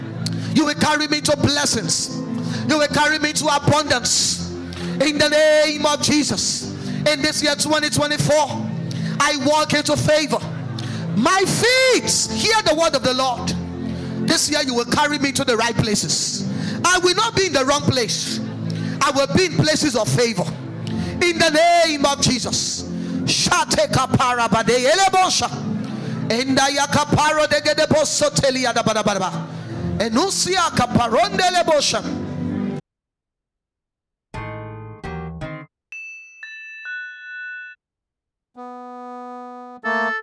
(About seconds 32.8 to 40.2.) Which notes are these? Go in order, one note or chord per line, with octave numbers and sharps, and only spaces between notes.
A1 D#3 G#3 A3 E4
D#2 E3 F#3 A#3 G4
D3 D#3 C4
E7
A6
F#6
B3
A3 A#3 A4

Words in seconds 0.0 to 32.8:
You will carry me to blessings. You will carry me to abundance. In the name of Jesus. In this year 2024, I walk into favor. My feet hear the word of the Lord. This year, you will carry me to the right places. I will not be in the wrong place. I will be in places of favor. In the name of Jesus. Shateka parabade elebosha. Enda yakaparo de gede posoteli adabadabadaba. Enusia kaparonde lebosha.